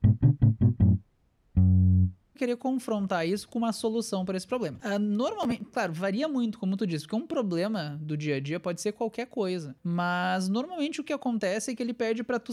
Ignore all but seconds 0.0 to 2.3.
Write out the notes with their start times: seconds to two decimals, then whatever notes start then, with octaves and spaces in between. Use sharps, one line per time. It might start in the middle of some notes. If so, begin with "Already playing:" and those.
0.04 G#2 B2
0.22 B2 D3
0.42 A2 C#3
0.61 G#2 B2
0.80 F#2 A2
1.57 F#2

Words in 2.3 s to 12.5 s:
querer confrontar isso com uma solução para esse problema. Ah, normalmente, claro, varia muito, como tu disse, porque um problema do dia a dia pode ser qualquer coisa, mas normalmente o que acontece é que ele pede para tu